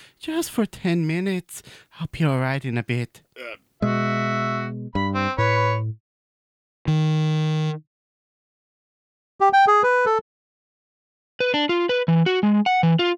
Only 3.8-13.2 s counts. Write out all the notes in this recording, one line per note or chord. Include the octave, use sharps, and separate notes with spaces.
B2 G#3 F#4 E5
G2 B5
C4
A2 B4 C#5
D#3
G4
G5
G#4
B4
A4
B4
D4
F4
B4
E3
F#4
G#3
F#5
E3
F4